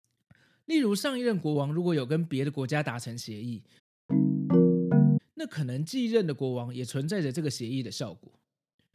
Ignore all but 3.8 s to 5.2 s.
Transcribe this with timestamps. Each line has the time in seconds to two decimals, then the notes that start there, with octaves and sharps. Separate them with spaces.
4.10 D3 G3 C4 D#4
4.50 F3 C4 F4 A#4
4.91 D3 G3 A#3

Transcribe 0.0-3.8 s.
例如上一任国王如果有跟别的国家达成协议，